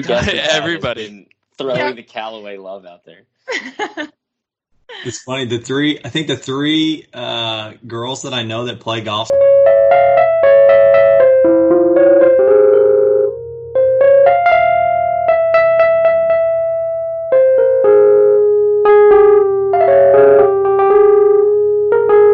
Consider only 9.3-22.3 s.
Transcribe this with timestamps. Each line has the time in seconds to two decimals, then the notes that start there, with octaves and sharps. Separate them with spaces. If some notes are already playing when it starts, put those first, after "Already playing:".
Already playing: C#5
9.41 C#5
9.66 E5
9.91 F5
10.17 E5
10.43 C#5
10.69 E5
10.94 E5
11.20 C5
11.44 E4
11.71 F4
11.96 C#5
12.21 C5
12.39 G4
12.48 G#4
12.73 A#4
13.75 C5
14.01 C#5
14.26 F5
14.46 F5
14.52 E5
15.28 E5
15.54 E5
15.79 E5
16.05 E5
16.30 E5
17.32 C5
17.58 A#4
17.84 G#4
18.85 G#4
19.11 G4
19.73 F5
19.81 E5
19.88 C#5
20.14 G#4
20.39 G4
20.65 G4
20.79 G4
20.90 G#4
21.92 A#4
22.09 G#4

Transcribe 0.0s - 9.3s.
guest everybody throwing yeah. the Callaway love out there. It's funny. The three, I think the three uh, girls that I know that play golf